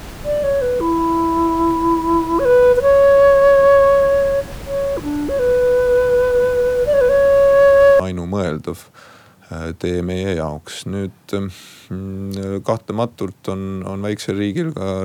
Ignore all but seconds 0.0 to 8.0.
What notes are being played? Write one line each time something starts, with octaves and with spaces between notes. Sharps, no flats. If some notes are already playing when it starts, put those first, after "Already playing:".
D5
C#5
B4
E4
C#5
B4
B4
C#5
C#5
E4
D4
C#5
B4
D5
C#5
B4
C#5